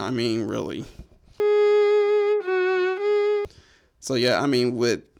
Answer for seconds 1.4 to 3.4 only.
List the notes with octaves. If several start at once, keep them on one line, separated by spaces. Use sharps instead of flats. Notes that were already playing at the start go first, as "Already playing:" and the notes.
Already playing: G#4
F#4
G#4